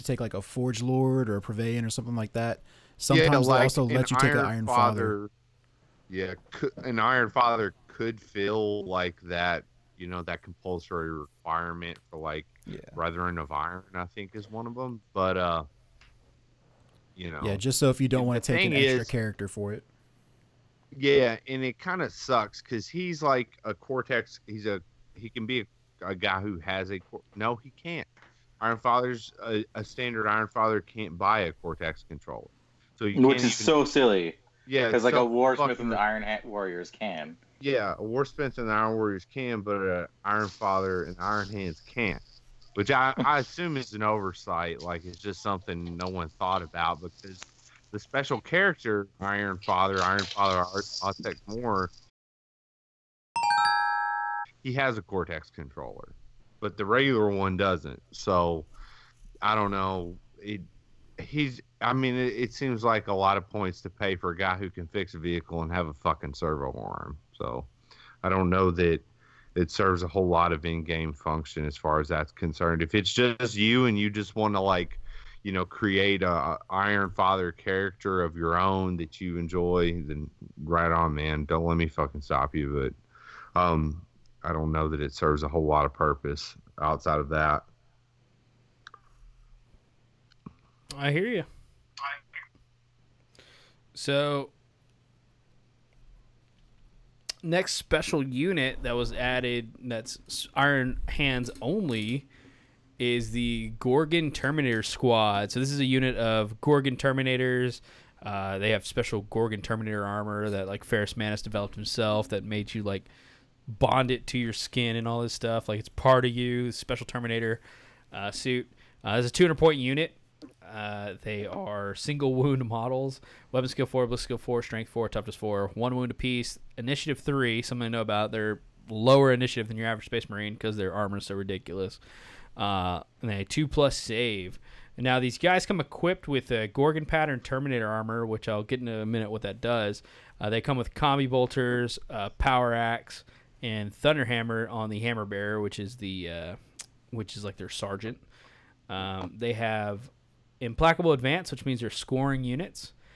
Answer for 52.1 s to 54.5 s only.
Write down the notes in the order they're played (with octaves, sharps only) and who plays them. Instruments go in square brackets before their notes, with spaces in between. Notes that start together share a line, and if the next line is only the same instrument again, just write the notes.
[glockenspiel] A#5
G#5
G6
E6
G#6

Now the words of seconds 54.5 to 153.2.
he has a Cortex controller, but the regular one doesn't. So I don't know. It, he's. I mean, it, it seems like a lot of points to pay for a guy who can fix a vehicle and have a fucking servo arm. So I don't know that it serves a whole lot of in-game function as far as that's concerned. If it's just you and you just want to like, you know, create a, a Iron Father character of your own that you enjoy, then right on, man. Don't let me fucking stop you. But um, I don't know that it serves a whole lot of purpose outside of that. I hear you. So, next special unit that was added that's Iron Hands only is the Gorgon Terminator Squad. So, this is a unit of Gorgon Terminators. Uh, they have special Gorgon Terminator armor that, like, Ferrus Manus developed himself that made you, like, bond it to your skin and all this stuff. Like, it's part of you, special Terminator uh, suit. Uh, it's a 200 point unit. Uh, they are single wound models. Weapon skill four, bliss skill four, strength four, toughness four, one wound apiece. Initiative three, something to know about. They're lower initiative than your average Space Marine because their armor is so ridiculous. Uh, and they two plus save. And now these guys come equipped with a Gorgon pattern Terminator armor, which I'll get in a minute what that does. Uh, they come with combi bolters, uh, power axe, and thunderhammer on the hammer bearer, which is the uh, which is like their sergeant. Um, they have implacable advance, which means they're scoring units.